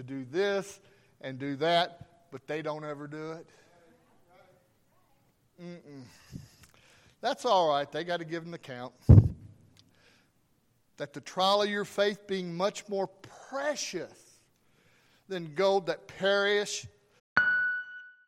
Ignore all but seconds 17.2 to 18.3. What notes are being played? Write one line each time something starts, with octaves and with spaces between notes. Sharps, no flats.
F#6